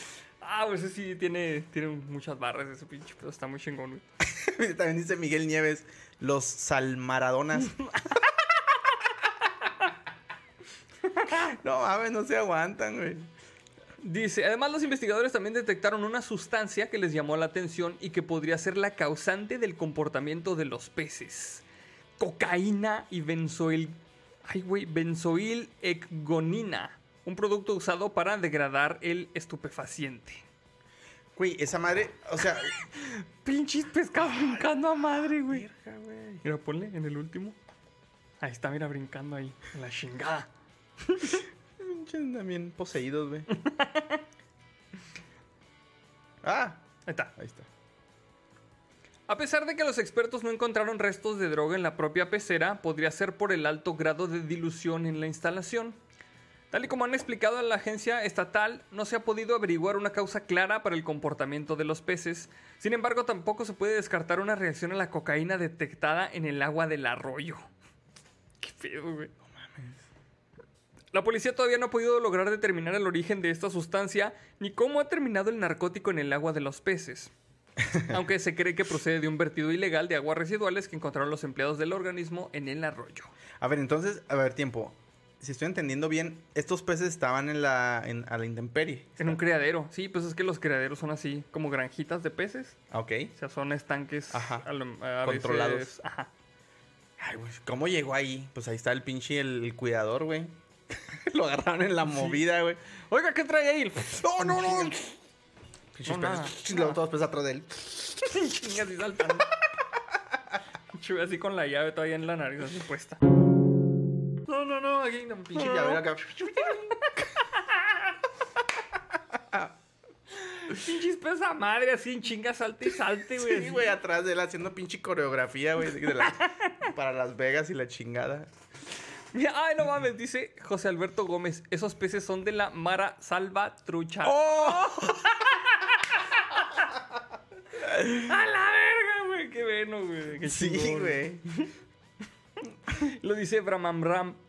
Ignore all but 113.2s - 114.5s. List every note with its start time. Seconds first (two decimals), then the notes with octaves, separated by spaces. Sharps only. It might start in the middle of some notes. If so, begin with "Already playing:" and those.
113.22 C#3 F3 F#3